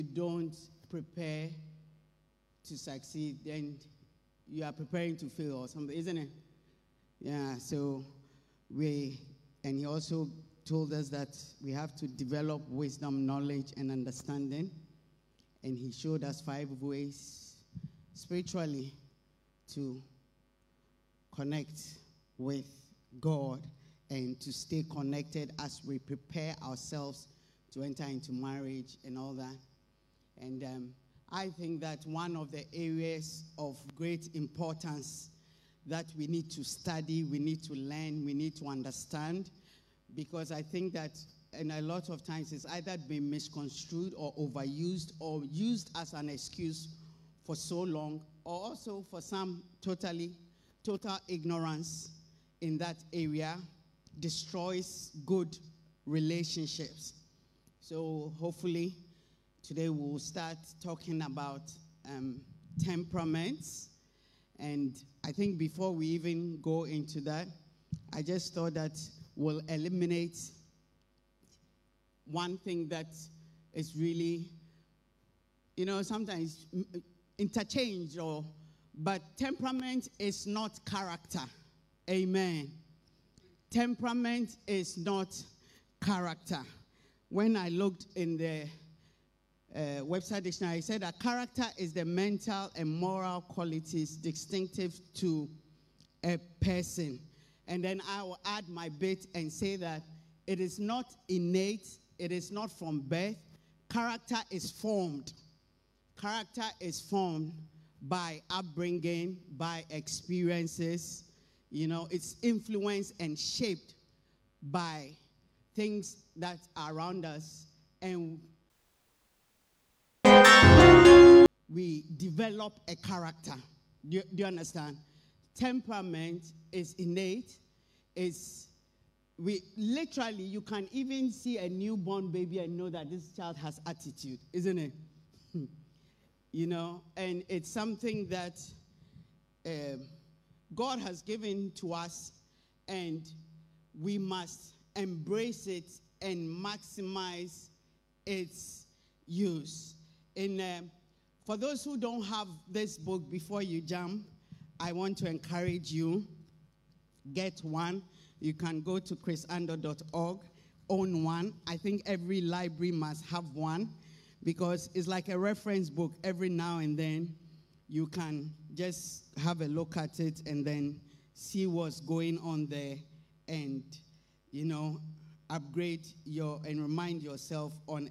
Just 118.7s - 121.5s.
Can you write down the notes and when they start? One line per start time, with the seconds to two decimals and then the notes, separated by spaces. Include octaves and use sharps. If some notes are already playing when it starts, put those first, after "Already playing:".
120.25 G#3 B3 C5 G5
120.44 A#5 C#6 E6 G6 A6 A#6
120.63 F2 G#2 C3
120.76 C2 D#4 F4 F#4 F5
121.05 C#4 F4 F5 G#6 C7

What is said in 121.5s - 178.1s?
we develop a character. Do you, do you understand? Temperament is innate, is we literally you can even see a newborn baby and know that this child has attitude isn't it? You know and it's something that uh, god has given to us and we must embrace it and maximize its use. In uh, for those who don't have this book before you jump i want to encourage you. Get one you can go to chrisando.org, own one. I think every library must have one because it's like a reference book. Every now and then, you can just have a look at it and then see what's going on there and, you know, upgrade your and remind yourself on